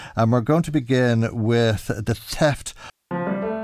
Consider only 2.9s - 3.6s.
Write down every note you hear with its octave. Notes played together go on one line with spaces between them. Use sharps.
F3
G3
A3